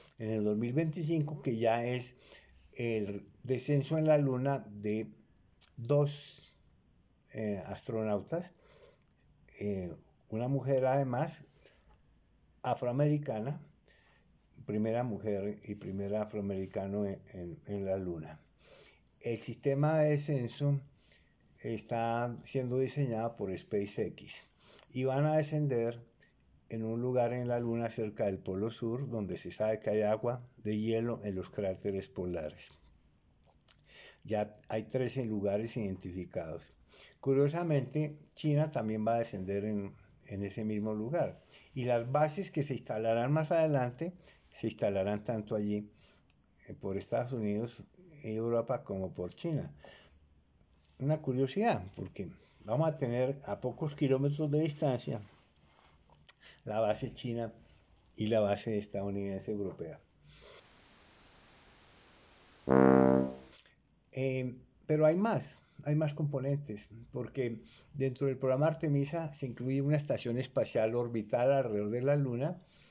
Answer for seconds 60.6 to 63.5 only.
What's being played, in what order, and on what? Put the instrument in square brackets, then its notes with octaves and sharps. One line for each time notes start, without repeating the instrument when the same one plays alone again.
[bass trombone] C2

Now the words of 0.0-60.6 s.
en el 2025, que ya es el descenso en la Luna de dos eh, astronautas, eh, una mujer además afroamericana, primera mujer y primer afroamericano en, en- en la Luna. El sistema de descenso está siendo diseñado por SpaceX y van a descender en un lugar en la Luna cerca del Polo Sur, donde se sabe que hay agua de hielo en los cráteres polares. Ya hay 13 lugares identificados. Curiosamente, China también va a descender en, en ese mismo lugar. Y las bases que se instalarán más adelante se instalarán tanto allí eh, por Estados Unidos y Europa como por China. Una curiosidad, porque vamos a tener a pocos kilómetros de distancia la base china y la base estadounidense europea.